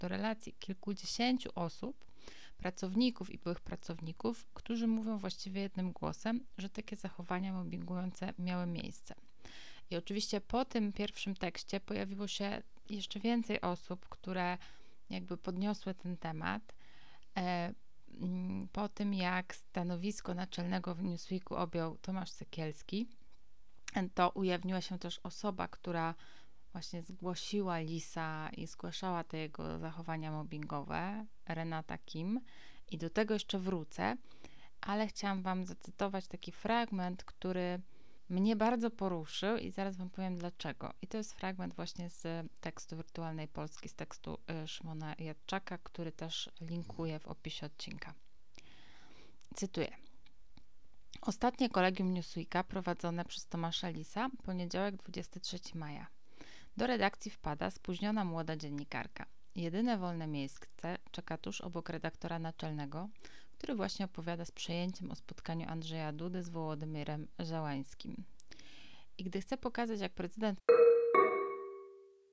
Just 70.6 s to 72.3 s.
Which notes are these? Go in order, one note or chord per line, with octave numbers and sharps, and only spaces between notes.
A#4
G4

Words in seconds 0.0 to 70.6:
do relacji kilkudziesięciu osób, pracowników i byłych pracowników, którzy mówią właściwie jednym głosem, że takie zachowania mobbingujące miały miejsce. I oczywiście po tym pierwszym tekście pojawiło się jeszcze więcej osób, które jakby podniosły ten temat. E, mm, po tym, jak stanowisko naczelnego w Newsweeku objął Tomasz Sekielski, to ujawniła się też osoba, która właśnie zgłosiła Lisa i zgłaszała te jego zachowania mobbingowe, Renata Kim. I do tego jeszcze wrócę, ale chciałam Wam zacytować taki fragment, który mnie bardzo poruszył i zaraz Wam powiem dlaczego. I to jest fragment właśnie z tekstu Wirtualnej Polski, z tekstu y, Szymona Jadczaka, który też linkuję w opisie odcinka. Cytuję. Ostatnie kolegium Newsweeka prowadzone przez Tomasza Lisa, poniedziałek 23 maja. Do redakcji wpada spóźniona młoda dziennikarka. Jedyne wolne miejsce czeka tuż obok redaktora naczelnego, który właśnie opowiada z przejęciem o spotkaniu Andrzeja Dudy z Wołodymyrem Żałańskim. I gdy chce pokazać, jak prezydent